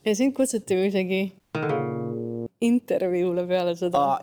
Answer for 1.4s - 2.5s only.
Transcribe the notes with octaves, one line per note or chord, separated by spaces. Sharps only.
D#3
D3
A#2 C#3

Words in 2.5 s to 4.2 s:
intervjuule peale seda.